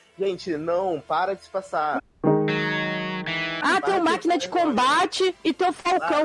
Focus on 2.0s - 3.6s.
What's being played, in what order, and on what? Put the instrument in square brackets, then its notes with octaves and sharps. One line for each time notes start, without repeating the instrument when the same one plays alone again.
[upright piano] D#3 G#3 D#4
[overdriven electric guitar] F#3
E3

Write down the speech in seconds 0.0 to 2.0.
Gente, não, para de se passar.